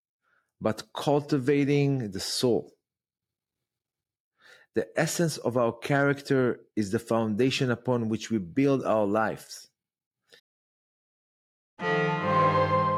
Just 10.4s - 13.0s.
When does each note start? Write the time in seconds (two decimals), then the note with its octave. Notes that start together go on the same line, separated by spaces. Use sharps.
11.80 D#3 F3 A4
12.20 G2 D#3 C5 C6